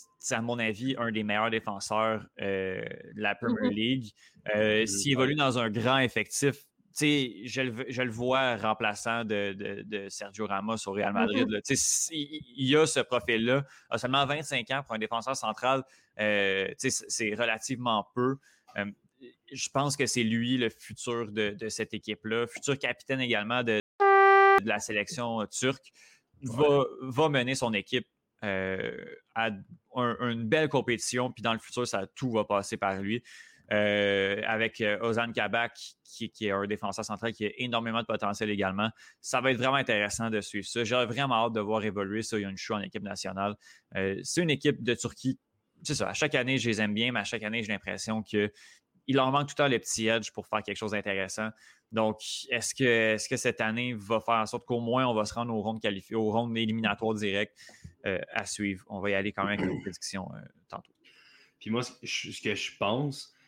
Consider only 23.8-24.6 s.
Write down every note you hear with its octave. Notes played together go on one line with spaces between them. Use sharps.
G4